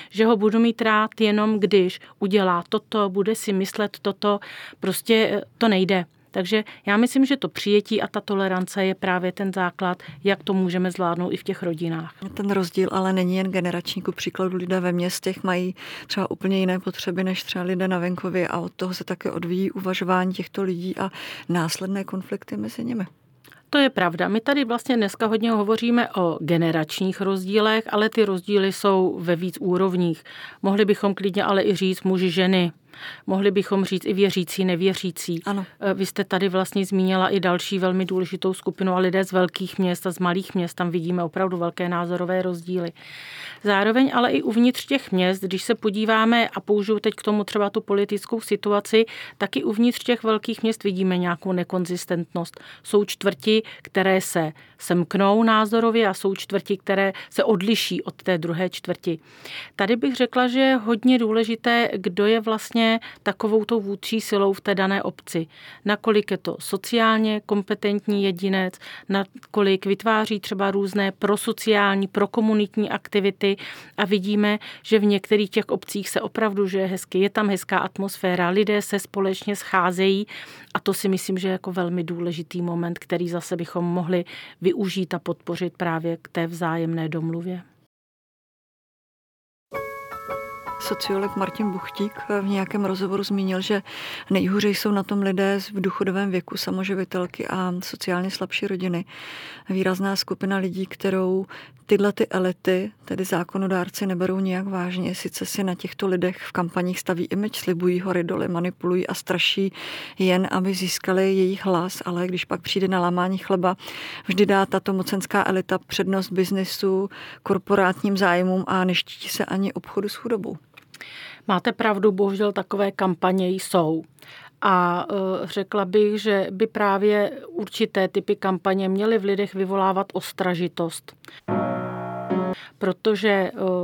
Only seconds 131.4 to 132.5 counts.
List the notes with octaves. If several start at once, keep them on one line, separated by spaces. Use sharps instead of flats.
B1 B2 F#3
C#3 F#3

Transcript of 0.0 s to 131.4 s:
že ho budu mít rád jenom když udělá toto, bude si myslet toto. Prostě eh, to nejde. Takže já myslím, že to přijetí a ta tolerance je právě ten základ, jak to můžeme zvládnout i v těch rodinách. Ten rozdíl ale není jen generační. Ku příkladu lidé ve městech mají třeba úplně jiné potřeby než třeba lidé na venkově a od toho se také odvíjí uvažování těchto lidí a následné konflikty mezi nimi. To je pravda. My tady vlastně dneska hodně hovoříme o generačních rozdílech, ale ty rozdíly jsou ve víc úrovních. Mohli bychom klidně ale i říct muži, ženy, Mohli bychom říct i věřící, nevěřící. Ano. Eh, vy jste tady vlastně zmínila i další velmi důležitou skupinu a lidé z velkých měst a z malých měst. Tam vidíme opravdu velké názorové rozdíly. Zároveň ale i uvnitř těch měst, když se podíváme a použiju teď k tomu třeba tu politickou situaci, taky uvnitř těch velkých měst vidíme nějakou nekonzistentnost. Jsou čtvrti, které se semknou názorově a jsou čtvrti, které se odliší od té druhé čtvrti. Tady bych řekla, že je hodně důležité, kdo je vlastně takovou tou vůdčí silou v té dané obci. Nakolik je to sociálně kompetentní jedinec, nakolik vytváří třeba různé prosociální, prokomunitní aktivity a vidíme, že v některých těch obcích se opravdu žije hezky, je tam hezká atmosféra, lidé se společně scházejí a to si myslím, že je jako velmi důležitý moment, který zase bychom mohli využít a podpořit právě k té vzájemné domluvě. Sociolog Martin Buchtík v nějakém rozhovoru zmínil, že nejhůře jsou na tom lidé v důchodovém věku, samoživitelky a sociálně slabší rodiny. Výrazná skupina lidí, kterou tyhle ty elity, tedy zákonodárci, neberou nijak vážně. Sice si na těchto lidech v kampaních staví image, slibují hory doly, manipulují a straší jen, aby získali jejich hlas, ale když pak přijde na lámání chleba, vždy dá tato mocenská elita přednost biznisu, korporátním zájmům a neštítí se ani obchodu s chudobou. Máte pravdu, bohužel takové kampaně jsou. A e, řekla bych, že by právě určité typy kampaně měly v lidech vyvolávat ostražitost,